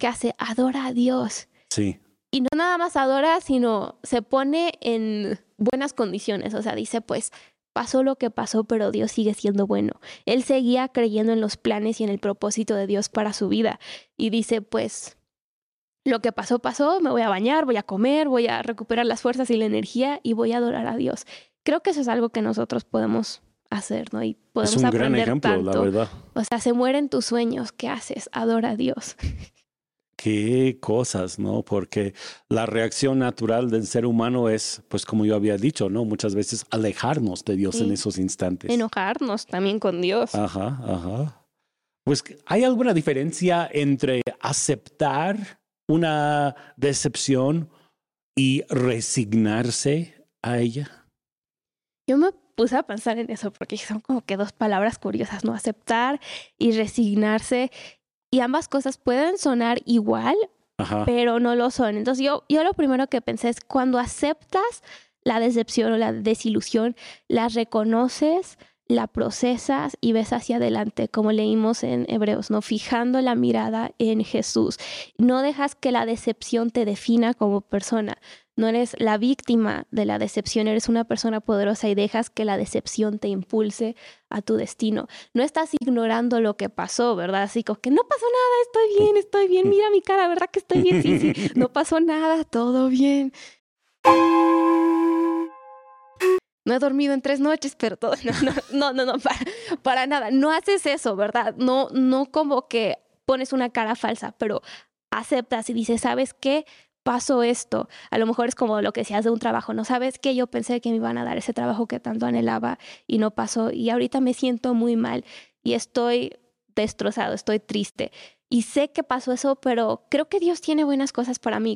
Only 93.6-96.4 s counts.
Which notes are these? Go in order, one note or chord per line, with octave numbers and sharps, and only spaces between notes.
E4 C5 G#5 C6
F#4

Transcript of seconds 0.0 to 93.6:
¿qué hace? Adora a Dios. Sí. Y no nada más adora, sino se pone en buenas condiciones. O sea, dice, pues Pasó lo que pasó, pero Dios sigue siendo bueno. Él seguía creyendo en los planes y en el propósito de Dios para su vida. Y dice, pues, lo que pasó, pasó, me voy a bañar, voy a comer, voy a recuperar las fuerzas y la energía y voy a adorar a Dios. Creo que eso es algo que nosotros podemos hacer, ¿no? Y podemos es un gran ejemplo, la verdad. O sea, se mueren tus sueños, ¿qué haces? Adora a Dios. qué cosas, ¿no? Porque la reacción natural del ser humano es, pues como yo había dicho, ¿no? Muchas veces alejarnos de Dios en esos instantes. Enojarnos también con Dios. Ajá, ajá. Pues hay alguna diferencia entre aceptar una decepción y resignarse a ella. Yo me puse a pensar en eso porque son como que dos palabras curiosas, ¿no? Aceptar y resignarse y ambas cosas pueden sonar igual, pero no lo son. Entonces yo, yo lo primero que pensé es cuando aceptas la decepción o la desilusión, la reconoces, la procesas y ves hacia adelante, como leímos en Hebreos, ¿no? Fijando la mirada en Jesús. No dejas que la decepción te defina como persona. No eres la víctima de la decepción, eres una persona poderosa y dejas que la decepción te impulse a tu destino. No estás ignorando lo que pasó, ¿verdad? Así como que no pasó nada, estoy bien, estoy bien, mira mi cara, ¿verdad que estoy bien? Sí, sí, no pasó nada, todo bien